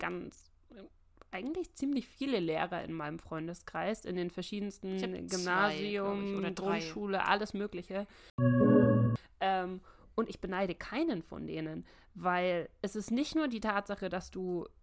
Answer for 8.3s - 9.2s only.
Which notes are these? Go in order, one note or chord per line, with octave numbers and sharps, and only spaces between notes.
B2 C#5
G#3 B3 D4
A#2